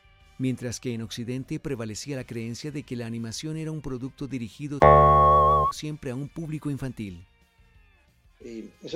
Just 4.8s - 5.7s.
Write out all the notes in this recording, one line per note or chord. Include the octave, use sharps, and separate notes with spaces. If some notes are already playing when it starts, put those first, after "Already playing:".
D2 C#6